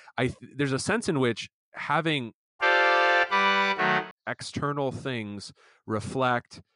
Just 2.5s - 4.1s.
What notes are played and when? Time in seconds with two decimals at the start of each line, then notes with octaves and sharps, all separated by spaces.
2.61 F4 G4 A4 C5 D5 F5
3.31 G3 B4 F#5 D6
3.78 D#3 F#3 A3 F#4